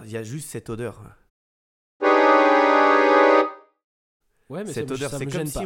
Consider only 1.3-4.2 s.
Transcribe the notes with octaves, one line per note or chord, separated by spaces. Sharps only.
D4 D#4 G4 G#4 B4 C#5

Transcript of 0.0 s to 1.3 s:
Il y a juste cette odeur.